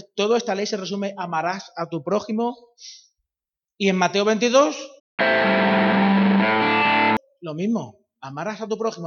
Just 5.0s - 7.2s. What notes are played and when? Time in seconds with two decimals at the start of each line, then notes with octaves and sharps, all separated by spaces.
5.20 A2 C5 E5
5.44 G3
5.67 A2
5.92 G3
6.15 A2
6.38 A2
6.61 D4
6.84 A2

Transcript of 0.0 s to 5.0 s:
Toda esta ley se resume, amarás a tu prójimo. Y en Mateo 22,